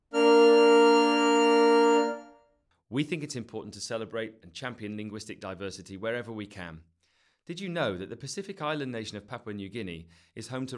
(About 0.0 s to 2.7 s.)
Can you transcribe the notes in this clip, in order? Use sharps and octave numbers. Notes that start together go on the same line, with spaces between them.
A#3 D4 A#4 F6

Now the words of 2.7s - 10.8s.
we think it's important to celebrate and champion linguistic diversity wherever we can. Did you know that the Pacific island nation of Papua New Guinea is home to